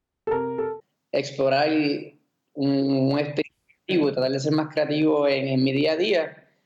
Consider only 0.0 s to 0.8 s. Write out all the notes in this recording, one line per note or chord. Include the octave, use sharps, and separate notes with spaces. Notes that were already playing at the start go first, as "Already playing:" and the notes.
A4
C3 A#4
A4